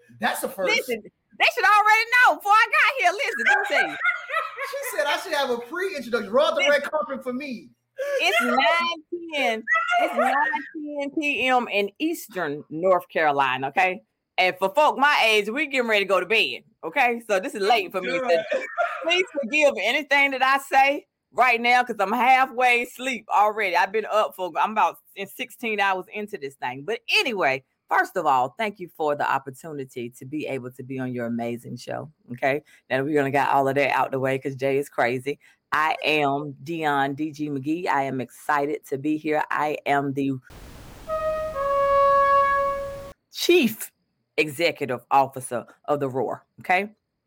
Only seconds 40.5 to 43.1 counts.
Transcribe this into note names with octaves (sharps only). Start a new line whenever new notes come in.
D#5
C#5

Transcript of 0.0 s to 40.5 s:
That's a first. listen. They should already know before I got here. Listen, let me tell you. She said I should have a pre-introduction. Roll the red carpet for me. It's 9 10. It's 9 10 p.m. in Eastern North Carolina. Okay. And for folk my age, we're getting ready to go to bed. Okay. So this is late for me. So please forgive anything that I say right now because I'm halfway asleep already. I've been up for I'm about in 16 hours into this thing. But anyway, first of all, thank you for the opportunity to be able to be on your amazing show. Okay. Now we're gonna get all of that out the way because Jay is crazy. I am Dion DG McGee. I am excited to be here. I am the